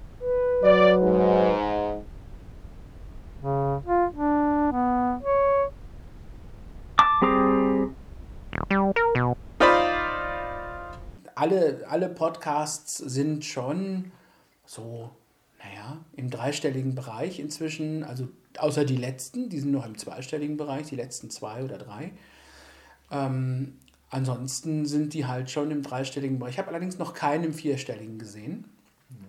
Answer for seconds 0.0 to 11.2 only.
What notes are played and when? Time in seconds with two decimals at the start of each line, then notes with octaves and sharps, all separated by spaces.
0.20 B4
0.63 F#3 D5
1.02 G#2
3.38 C#3
3.86 F4
4.13 D4
4.72 B3
5.23 C#5
6.99 A5 D6
7.22 G3 C4 G#4 A#5 D6
8.53 D#1
8.70 G3
8.96 A#4
9.15 B2
9.60 D#4 F4 C5 D5 F5 B5